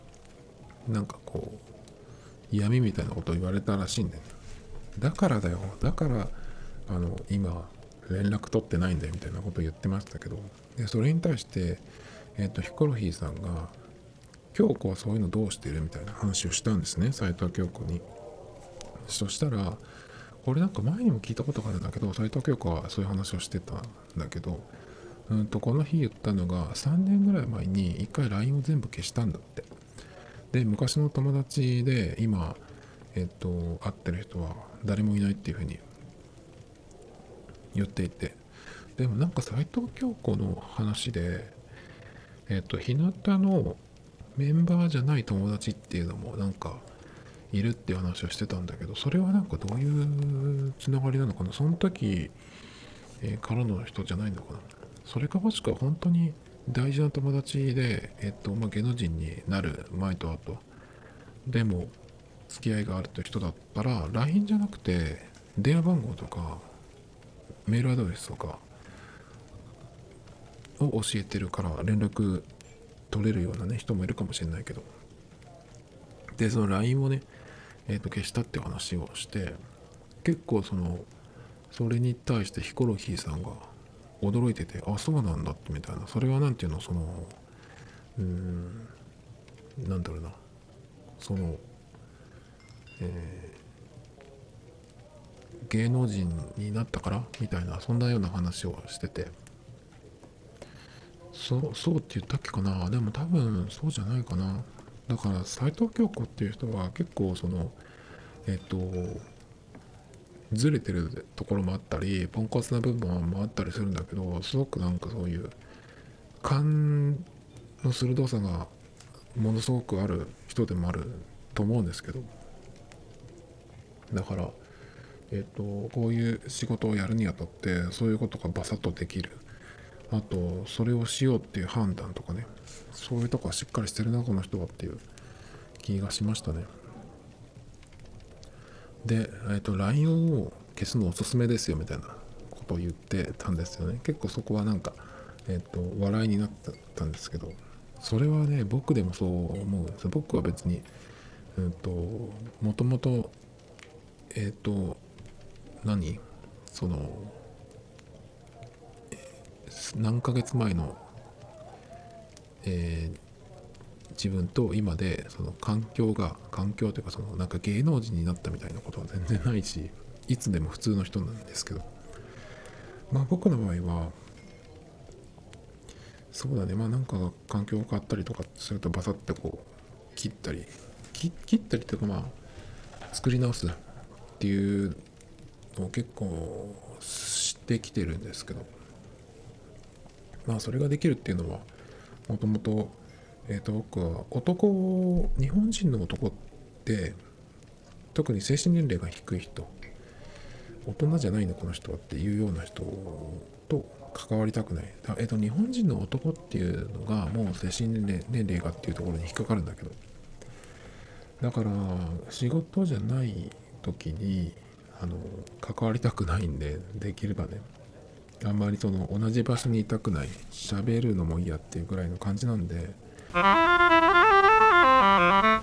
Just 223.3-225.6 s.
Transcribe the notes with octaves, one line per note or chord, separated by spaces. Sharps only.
F3
G3
E4
F4
F4
E4
E4
G4
F4
A4
G4
G4
A4
A4
F4
C4
G3
F3
G3
A3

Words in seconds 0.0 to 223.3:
なんかこう嫌味みたいなことを言われたらしいんだよ。ねだからだよ。だからあの今連絡取ってないんだよみたいなことを言ってましたけど。でそれに対して、えっとヒコロヒーさんが「京子はそういうのどうしてる?」みたいな話をしたんですね。斎藤京子に。そしたら俺なんか前にも聞いたことがあるんだけど斎藤京子はそういう話をしてたんだけど うんとこの日言ったのが3年ぐらい前に1回 LINE を全部消したんだって。で昔の友達で今えっと会ってる人は誰もいないっていうふうに言っていて。でもなんか斎藤京子の話でえっと日向のメンバーじゃない友達っていうのもなんかいるっていう話をしてたんだけどそれはなんかどういうつながりなのかな。その時、えーからの人じゃないのかな。それかもしくは本当に大事な友達で、えっとまあ、芸能人になる前と後。でも 付き合いがあるという人だったら LINE じゃなくて 電話番号とかメールアドレスとかを教えてるから連絡取れるようなね人もいるかもしれないけど。でその LINE をね、えーと消したって話をして結構そのそれに対してヒコロヒーさんが驚いててあそうなんだってみたいな。それは何ていうのそのうーんなんだろうな。そのえー芸能人になったから？みたいなそんなような話をしてて。そうそうって言ったっけかな？でも多分そうじゃないかな。だから斎藤京子っていう人は結構そのえっとずれてるところもあったりポンコツな部分もあったりするんだけどすごくなんかそういう勘の鋭さがものすごくある人でもあると思うんですけど。だからえっとこういう仕事をやるにあたってそういうことがバサッとできる。あとそれをしようっていう判断とかね。そういうとこはしっかりしてるなこの人はっていう気がしましたね。で、えっと LINE を消すのおすすめですよみたいな ことを言ってたんですよね。結構そこはなんか、えっと笑いになったんですけどそれはね僕でもそう思うんですよ。僕は別にうんともともとえっ、と何？その何ヶ月前の、えー自分と今でその環境が環境というかそのなんか芸能人になったみたいなことは全然ないしいつでも普通の人なんですけど。まあ僕の場合はそうだね。まあなんか環境が変わったりとかするとバサッてこう切ったり切切ったりというかまあ作り直すっていうのを結構してきてるんですけど。まあそれができるっていうのはもともとえっ、と僕は男日本人の男って特に精神年齢が低い人大人じゃないのこの人はっていうような人と関わりたくない。えっ、と、日本人の男っていうのがもう精神年齢年齢がっていうところに引っかかるんだけど。だから、仕事じゃない時に、あの、関わりたくないんで、できればね、あんまりその同じ場所にいたくない、喋るのも嫌っていうぐらいの感じなんで、